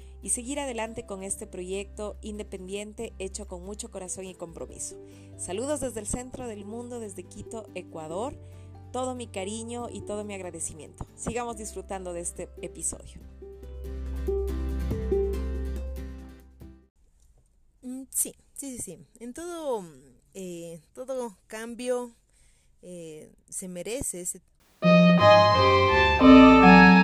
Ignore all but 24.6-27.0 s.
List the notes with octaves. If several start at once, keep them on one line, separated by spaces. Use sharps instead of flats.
F3 D#5
G#2 D#5 G#5 C6
F#2 G4 C5
D2 A5
A1 C4 A4 D5 D#5
F#3 G#5 A#5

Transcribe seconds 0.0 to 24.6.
y seguir adelante con este proyecto independiente hecho con mucho corazón y compromiso. Saludos desde el centro del mundo, desde Quito, Ecuador. Todo mi cariño y todo mi agradecimiento. Sigamos disfrutando de este episodio. Mm, sí, sí, sí, sí. En todo, eh, todo cambio eh, se merece ese